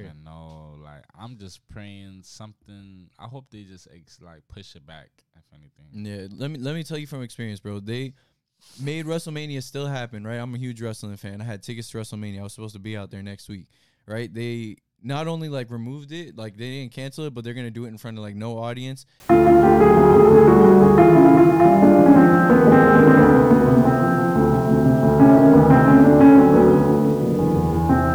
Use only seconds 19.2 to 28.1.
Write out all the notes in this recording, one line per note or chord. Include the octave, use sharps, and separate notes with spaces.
D2 F4
D2 F4
D2 G4
F#3 G#4
D2
D2 G#4
A4
D2
G#4
G3 F#4
G3 F#4
D2 G#4
E3 F4
C#3 E4
E3
F4
E3
F4
G3
G#3 D4
F3
C#4
F3 C4
F3
D#2 B3
G#3
C4
D#2
B3
D3
C4
D2 B3
C3
D2 B3
C3
B3
C3 C4
F3
F3
D2
C3
D2
C3
D2
C3 C#4
D#3 C#4
D2 B3
C3 C4
D2 C#4
D2 D4
D3 C#4
F#3 C4
D2 B3
D2
D3
D3
F#1
E2
E2
E2
C3 C4